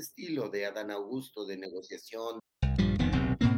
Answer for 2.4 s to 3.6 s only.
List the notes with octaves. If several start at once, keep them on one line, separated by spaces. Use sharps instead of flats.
C2
A#1 G2 F3 G3
D#1 F2 D#3 B3
D#1 B1 C3 C4
G#2 B2 A#3 C4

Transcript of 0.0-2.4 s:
estilo de Adán Augusto, de negociación,